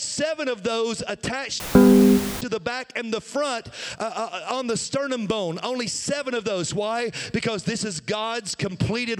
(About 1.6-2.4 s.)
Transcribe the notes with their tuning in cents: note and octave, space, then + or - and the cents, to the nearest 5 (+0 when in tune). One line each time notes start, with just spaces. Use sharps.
G3 +35 B3 +25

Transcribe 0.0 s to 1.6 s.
seven of those attached